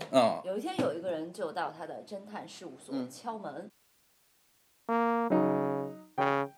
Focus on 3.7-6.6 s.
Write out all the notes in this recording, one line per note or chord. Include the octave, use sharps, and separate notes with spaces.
A#3
C#3 F#3 D#4
C#3 G5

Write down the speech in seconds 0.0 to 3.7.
嗯，有一天，有一个人就到他的侦探事务所敲门。